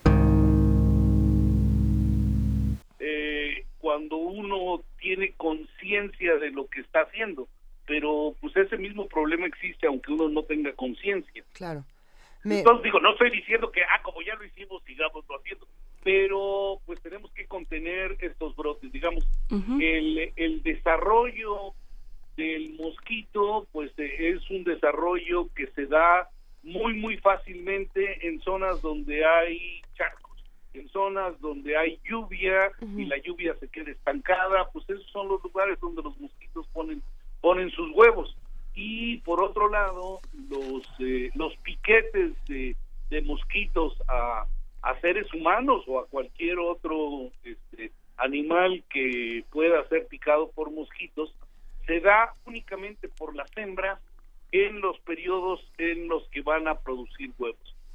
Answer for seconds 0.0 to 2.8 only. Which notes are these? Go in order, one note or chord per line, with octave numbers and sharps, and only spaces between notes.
C2 G#2 D#3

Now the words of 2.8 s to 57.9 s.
eh, cuando uno tiene conciencia de lo que está haciendo, pero pues ese mismo problema existe aunque uno no tenga conciencia. Claro. Entonces digo, no estoy diciendo que, ah, como ya lo hicimos, sigamos lo haciendo, pero pues tenemos que contener estos brotes, digamos, el, el desarrollo del mosquito, pues eh, es un desarrollo que se da muy, muy fácilmente en zonas donde hay charcos, en zonas donde hay lluvia y la lluvia se queda estancada, pues esos son los lugares donde los mosquitos ponen, ponen sus huevos. Y por otro lado, los, eh, los piquetes de, de mosquitos a, a seres humanos o a cualquier otro este, animal que pueda ser picado por mosquitos, se da únicamente por las hembras en los periodos en los que van a producir huevos.